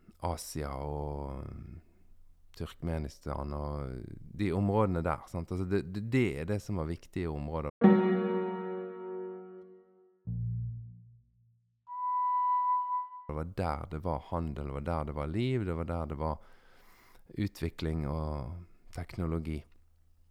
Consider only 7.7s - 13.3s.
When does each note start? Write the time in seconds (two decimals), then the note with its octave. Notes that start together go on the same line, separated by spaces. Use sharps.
7.81 F#3 A#3
10.27 A#1
11.89 B5